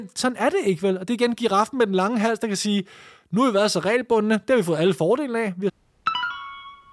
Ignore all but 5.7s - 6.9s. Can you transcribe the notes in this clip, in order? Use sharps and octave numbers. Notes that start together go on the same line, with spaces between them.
E6
B5
F6
C#6